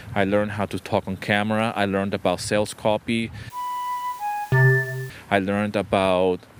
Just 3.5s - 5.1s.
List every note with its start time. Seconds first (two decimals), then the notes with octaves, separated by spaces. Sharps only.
3.53 B5
4.19 G#5
4.52 C3 A6